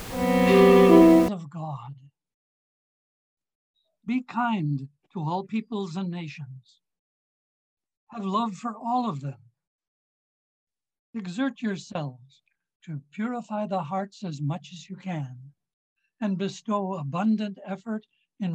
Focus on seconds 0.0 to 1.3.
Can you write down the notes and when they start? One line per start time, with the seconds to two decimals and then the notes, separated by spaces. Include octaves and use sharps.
0.15 F#3 B3 C4
0.47 G4
0.89 E4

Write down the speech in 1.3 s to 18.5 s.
of God, be kind to all peoples and nations. Have love for all of them. Exert yourselves to purify the hearts as much as you can and bestow abundant effort in